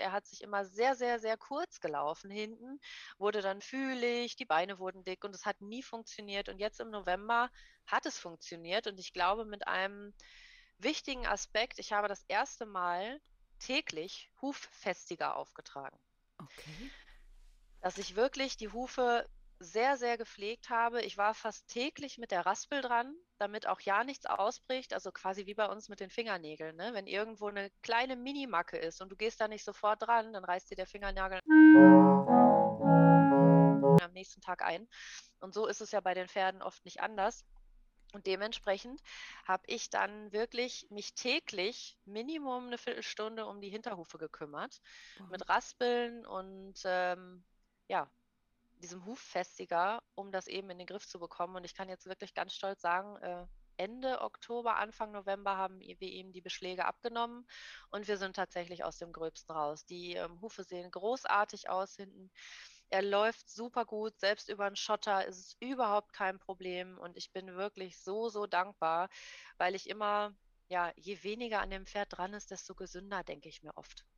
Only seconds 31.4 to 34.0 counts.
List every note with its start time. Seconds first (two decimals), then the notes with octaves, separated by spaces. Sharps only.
31.48 D#4
31.74 C#3 F#3
32.26 A2 E3 G#3 B3
32.77 A2 E3 G#3 C#4
33.29 C#3 E3 G#3
33.81 C#3 E3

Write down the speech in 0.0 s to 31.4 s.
Er hat sich immer sehr, sehr, sehr kurz gelaufen hinten, wurde dann fühlig, die Beine wurden dick und es hat nie funktioniert. Und jetzt im November hat es funktioniert und ich glaube mit einem wichtigen Aspekt, ich habe das erste Mal täglich Huffestiger aufgetragen. Okay. Dass ich wirklich die Hufe sehr, sehr gepflegt habe. Ich war fast täglich mit der Raspel dran, damit auch ja nichts ausbricht. Also quasi wie bei uns mit den Fingernägeln. Ne? Wenn irgendwo eine kleine Minimacke ist und du gehst da nicht sofort dran, dann reißt dir der Fingernagel